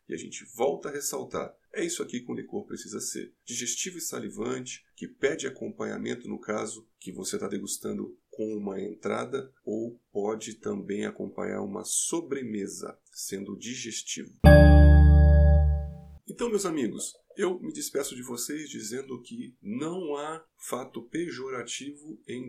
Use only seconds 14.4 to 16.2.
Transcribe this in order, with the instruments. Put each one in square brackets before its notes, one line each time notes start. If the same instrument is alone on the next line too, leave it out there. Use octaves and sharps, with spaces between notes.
[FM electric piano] D2 D3 F3 D5 G5 G#6